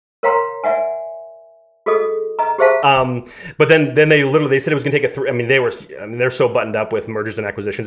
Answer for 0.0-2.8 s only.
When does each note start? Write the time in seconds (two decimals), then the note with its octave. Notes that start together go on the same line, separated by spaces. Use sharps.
0.23 A#4 C#5 F5 G5 A#5 C6
0.64 D5 E5 F#5 G#5
1.86 F#4 G#4 A4 D#5 D#6
2.39 D#5 A#5
2.58 G4 G#4 C5 E5 F5 A5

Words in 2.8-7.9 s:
Um, but then, then they literally they said it was going to take a three. I mean, they were. I mean, they're so buttoned up with mergers and acquisitions.